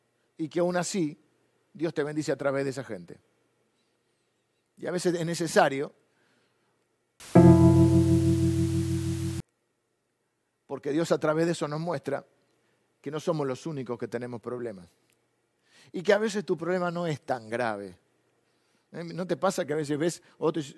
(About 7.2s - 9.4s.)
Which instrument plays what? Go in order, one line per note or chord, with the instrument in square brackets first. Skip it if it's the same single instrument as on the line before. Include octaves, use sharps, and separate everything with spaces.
[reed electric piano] F#2 C3 F3 E4